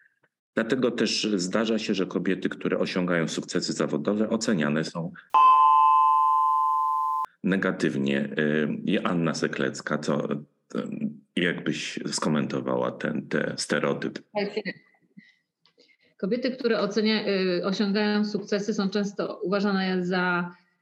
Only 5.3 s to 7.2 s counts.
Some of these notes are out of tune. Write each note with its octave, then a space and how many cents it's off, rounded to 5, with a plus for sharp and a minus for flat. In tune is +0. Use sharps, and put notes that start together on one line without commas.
A5 +0 C6 -25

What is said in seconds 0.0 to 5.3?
Dlatego też zdarza się, że kobiety, które osiągają sukcesy zawodowe, oceniane są